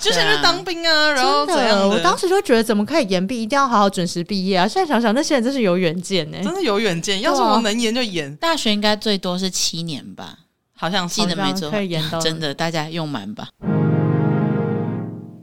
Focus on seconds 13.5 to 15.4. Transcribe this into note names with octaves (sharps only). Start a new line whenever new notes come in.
A2 C3 D#3 F3 G#3 A#3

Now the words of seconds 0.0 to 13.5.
就像是当兵啊，然后怎样？我当时就觉得，怎么可以延毕？一定要好好准时毕业啊！现在想想，那些人真是有远见呢，真的有远见。要是我能延就延，大学应该最多是七年吧。好像记得没错，可以延到 真的，大家用满吧。